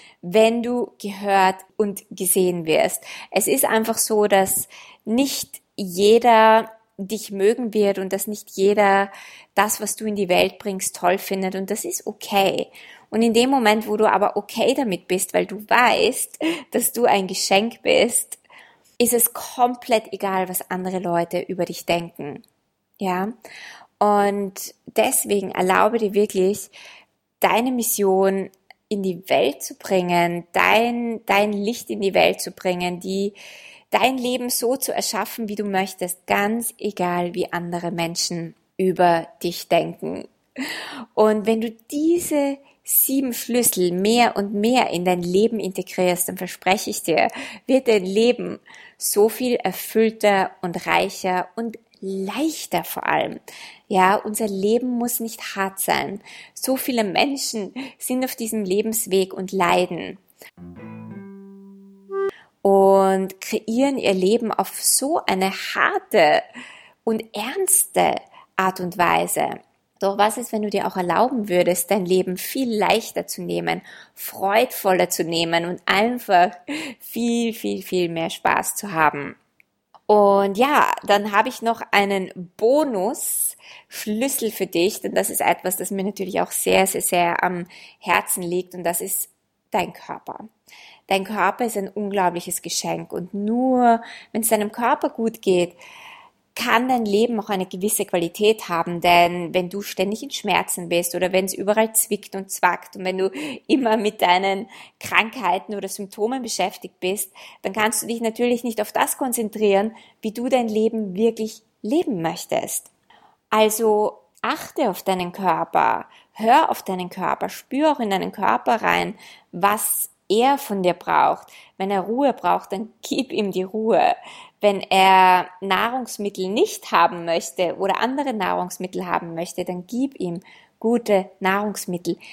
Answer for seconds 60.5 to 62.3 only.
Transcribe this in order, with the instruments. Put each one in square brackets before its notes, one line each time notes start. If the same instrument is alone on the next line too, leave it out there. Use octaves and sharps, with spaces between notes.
[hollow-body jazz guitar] F2
A2 E3 B4
G3
[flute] G4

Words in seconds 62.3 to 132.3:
und kreieren ihr Leben auf so eine harte und ernste Art und Weise. Doch was ist, wenn du dir auch erlauben würdest, dein Leben viel leichter zu nehmen, freudvoller zu nehmen und einfach viel, viel, viel mehr Spaß zu haben? Und ja, dann habe ich noch einen Bonus-Schlüssel für dich, denn das ist etwas, das mir natürlich auch sehr, sehr, sehr am Herzen liegt und das ist dein Körper. Dein Körper ist ein unglaubliches Geschenk und nur wenn es deinem Körper gut geht, kann dein Leben auch eine gewisse Qualität haben, denn wenn du ständig in Schmerzen bist oder wenn es überall zwickt und zwackt und wenn du immer mit deinen Krankheiten oder Symptomen beschäftigt bist, dann kannst du dich natürlich nicht auf das konzentrieren, wie du dein Leben wirklich leben möchtest. Also achte auf deinen Körper, hör auf deinen Körper, spür auch in deinen Körper rein, was er von dir braucht. Wenn er Ruhe braucht, dann gib ihm die Ruhe. Wenn er Nahrungsmittel nicht haben möchte oder andere Nahrungsmittel haben möchte, dann gib ihm gute Nahrungsmittel.